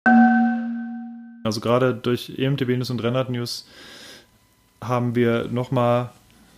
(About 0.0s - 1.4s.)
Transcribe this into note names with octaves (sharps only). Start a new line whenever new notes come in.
A#3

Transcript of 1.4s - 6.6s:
Also gerade durch EMTB News und Rennrad News haben wir nochmal